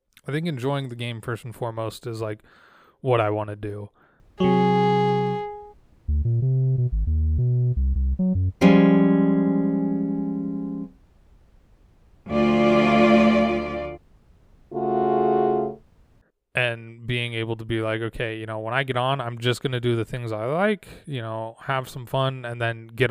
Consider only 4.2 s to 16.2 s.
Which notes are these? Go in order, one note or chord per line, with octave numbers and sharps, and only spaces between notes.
C3 F#3 G#4
D2
A#2
C3
B2
G#1
D#2
B2
C2
C2
F#3
F#2
F3 G3 G#3 C#4
D2 F3 A3 F4 D5
C#3 A3 F4 F#4 G#4